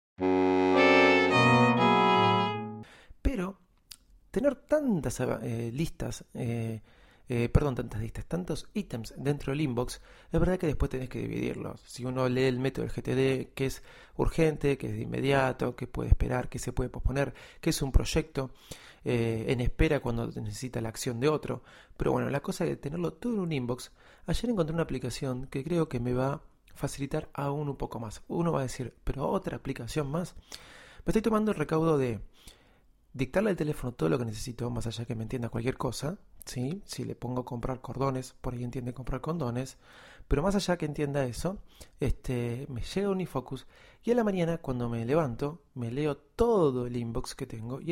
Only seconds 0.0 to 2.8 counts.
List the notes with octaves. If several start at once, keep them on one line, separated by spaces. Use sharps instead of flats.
F#2
C4 A4 D5
B2 F#3 A#3 B3 D#5
F#3 E4 G#4
A2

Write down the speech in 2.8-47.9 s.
Pero tener tantas eh, listas perdón, tantas listas, tantos ítems dentro del inbox, es verdad que después tenés que dividirlos. Si uno lee el método del GTD, que es urgente, que es de inmediato, que puede esperar, que se puede posponer, que es un proyecto eh, en espera cuando necesita la acción de otro. Pero bueno, la cosa de tenerlo todo en un inbox, ayer encontré una aplicación que creo que me va a facilitar aún un poco más. Uno va a decir, pero otra aplicación más. Me estoy tomando el recaudo de dictarle al teléfono todo lo que necesito, más allá que me entienda cualquier cosa, Si le pongo comprar cordones, por ahí entiende comprar condones. Pero más allá que entienda eso, este, me llega Unifocus y a la mañana cuando me levanto me leo todo el inbox que tengo y